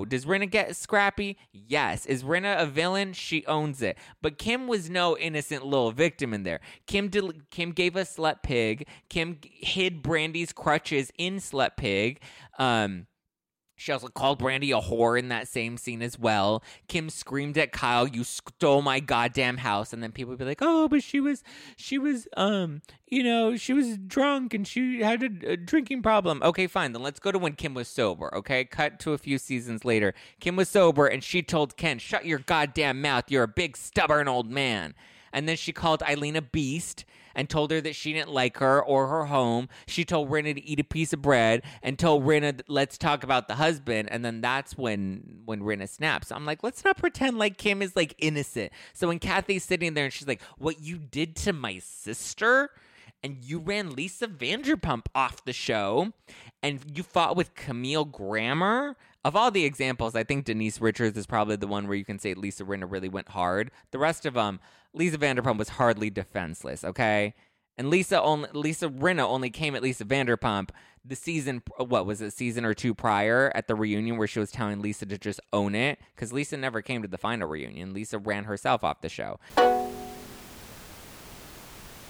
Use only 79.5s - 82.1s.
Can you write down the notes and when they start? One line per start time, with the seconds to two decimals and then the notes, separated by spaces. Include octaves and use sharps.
79.57 G#3 B3 F#4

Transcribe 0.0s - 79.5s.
Does Rinna get scrappy? Yes. Is Rinna a villain? She owns it. But Kim was no innocent little victim in there. Kim did, Kim gave us Slut Pig. Kim hid Brandi's crutches in Slut Pig. Um, she also called Brandi a whore in that same scene as well. Kim screamed at Kyle, "You stole my goddamn house!" And then people would be like, "Oh, but she was, she was, um, you know, she was drunk and she had a, a drinking problem." Okay, fine. Then let's go to when Kim was sober. Okay, cut to a few seasons later. Kim was sober and she told Ken, "Shut your goddamn mouth! You're a big stubborn old man." And then she called Eileen a beast and told her that she didn't like her or her home. She told Rinna to eat a piece of bread and told Rinna, let's talk about the husband. And then that's when when Rinna snaps. I'm like, let's not pretend like Kim is like innocent. So when Kathy's sitting there and she's like, what you did to my sister? And you ran Lisa Vanderpump off the show, and you fought with Camille Grammer. Of all the examples, I think Denise Richards is probably the one where you can say Lisa Rinna really went hard. The rest of them, Lisa Vanderpump was hardly defenseless, okay? And Lisa only Lisa Rinna only came at Lisa Vanderpump the season what was it season or two prior at the reunion where she was telling Lisa to just own it because Lisa never came to the final reunion. Lisa ran herself off the show.